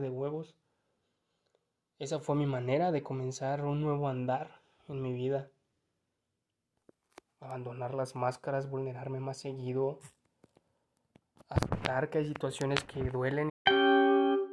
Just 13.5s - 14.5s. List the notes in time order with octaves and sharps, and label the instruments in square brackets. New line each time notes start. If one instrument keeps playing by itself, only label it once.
[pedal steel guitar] C#4 G5 [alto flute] G4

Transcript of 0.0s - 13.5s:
de huevos. Esa fue mi manera de comenzar un nuevo andar en mi vida. Abandonar las máscaras, vulnerarme más seguido, aceptar que hay situaciones que duelen